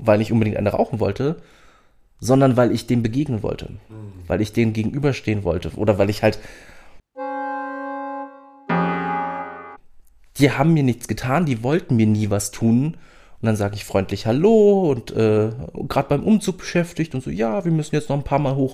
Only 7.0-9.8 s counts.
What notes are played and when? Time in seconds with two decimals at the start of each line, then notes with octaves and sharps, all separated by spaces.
7.17 C#4 C5
8.69 F2 C#4 G4 G#4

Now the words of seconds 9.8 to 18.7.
die haben mir nichts getan, die wollten mir nie was tun. Und dann sage ich freundlich Hallo und äh, gerade beim Umzug beschäftigt und so, ja, wir müssen jetzt noch ein paar Mal hoch